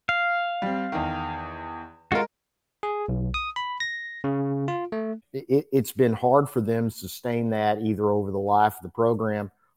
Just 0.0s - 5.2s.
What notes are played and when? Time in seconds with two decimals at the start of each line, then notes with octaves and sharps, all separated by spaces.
0.09 F5
0.62 G3 C4
0.92 E2 D#3
2.12 G#3 F4 F#4 A#4
2.83 G#4
3.08 B1
3.34 D#6
3.56 B5
3.80 A#6
4.24 C#3
4.68 F4
4.92 A3